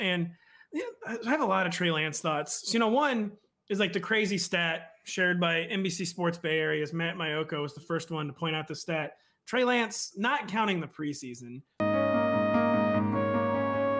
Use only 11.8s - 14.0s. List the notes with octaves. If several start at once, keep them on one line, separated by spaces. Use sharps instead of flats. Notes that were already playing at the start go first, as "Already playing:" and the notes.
Already playing: G#2 D#3 A#3 C#4 D#5
C#4
A#3
G#2
A#3
G#2
G#2
G#2 C#5
A#3
C#4
C#4